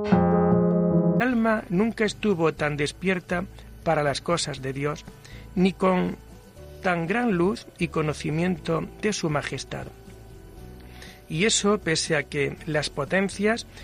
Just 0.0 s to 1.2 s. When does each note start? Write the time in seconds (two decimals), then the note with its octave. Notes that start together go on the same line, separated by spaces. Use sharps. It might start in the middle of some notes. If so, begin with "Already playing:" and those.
Already playing: G#3
0.12 F2
0.32 G#3
0.51 F2
0.71 G#3
0.91 E3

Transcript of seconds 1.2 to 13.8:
alma nunca estuvo tan despierta para las cosas de Dios, ni con tan gran luz y conocimiento de su majestad. Y eso pese a que las potencias